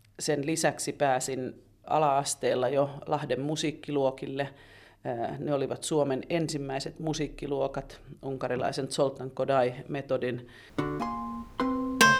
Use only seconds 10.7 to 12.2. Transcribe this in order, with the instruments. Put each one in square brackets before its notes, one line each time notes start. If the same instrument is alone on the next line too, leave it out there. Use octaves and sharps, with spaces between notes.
[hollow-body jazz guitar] D3 F#4
A#3 G#5 C6
C4 B4 C6
[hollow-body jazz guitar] C#3 A3 [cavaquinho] C5